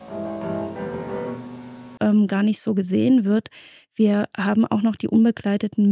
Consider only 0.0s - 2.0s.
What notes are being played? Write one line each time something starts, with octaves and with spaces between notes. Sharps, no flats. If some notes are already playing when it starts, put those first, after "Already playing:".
Already playing: A1
G2 E3 G#3
A1
G2 E3 G#3
F1
D#2 D#3 G3 B3
F1
D#2 D#3 G3 B3
B2